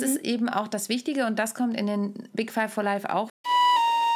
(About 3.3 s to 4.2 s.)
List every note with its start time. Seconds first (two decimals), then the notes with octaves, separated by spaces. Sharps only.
3.47 B5
3.76 A#5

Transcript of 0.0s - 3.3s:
ist eben auch das Wichtige und das kommt in den Big Five for Life auch